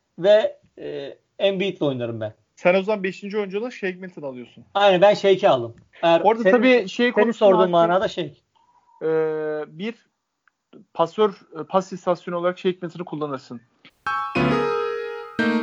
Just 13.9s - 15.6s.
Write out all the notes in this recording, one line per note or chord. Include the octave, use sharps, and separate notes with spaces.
G#5 C#6 E6 G6
D2 F#3 B3 C#4 F4 D#7
G#4 A#4 D#6
A3 A#3 D#4 G6